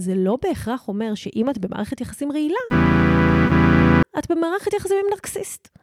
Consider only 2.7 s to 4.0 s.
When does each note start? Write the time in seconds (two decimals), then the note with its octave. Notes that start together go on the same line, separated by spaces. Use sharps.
2.71 E2 C#3 E3 G3 B3
3.49 E2 C#3 E3 G3 B3